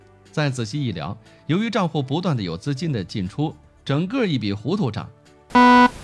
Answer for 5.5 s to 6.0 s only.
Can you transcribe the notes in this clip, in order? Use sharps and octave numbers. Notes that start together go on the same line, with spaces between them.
B3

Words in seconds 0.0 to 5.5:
再仔细一聊，由于账户不断的有资金的进出，整个一笔糊涂账。